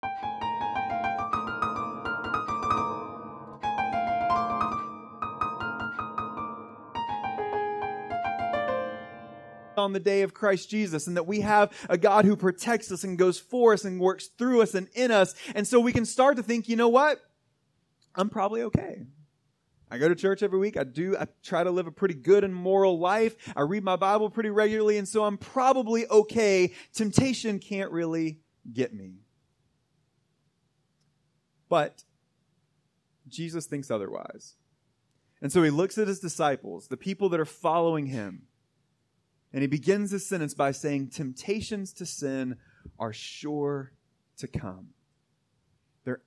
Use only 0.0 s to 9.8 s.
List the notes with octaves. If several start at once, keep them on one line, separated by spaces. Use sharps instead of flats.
G5
G#5
A#5
G#5
G5
F5
G5
D6
D#6
F6
D#6
D6
F6
F6
D#6
D6
D6
D#6
D6
G#5
G5
F5
F5
F5
C6
D6
D6
D#6
D6
D#6
D#6
F6
F6
D#6
D#6
D6
A#5
G#5
G5
G#4
G#4
G5
F5
G5
F5
D5
C5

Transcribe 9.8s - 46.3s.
on the day of Christ Jesus, and that we have a God who protects us and goes for us and works through us and in us. And so we can start to think, you know what? I'm probably okay. I go to church every week. I do, I try to live a pretty good and moral life. I read my Bible pretty regularly, and so I'm probably okay. Temptation can't really get me. But Jesus thinks otherwise. And so he looks at his disciples, the people that are following him, and he begins his sentence by saying, Temptations to sin are sure to come. They're